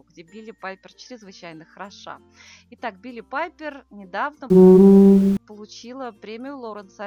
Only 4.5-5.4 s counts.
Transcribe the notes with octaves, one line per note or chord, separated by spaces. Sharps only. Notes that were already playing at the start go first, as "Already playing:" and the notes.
Already playing: F#3
G3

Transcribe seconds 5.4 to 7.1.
получила премию Лоренса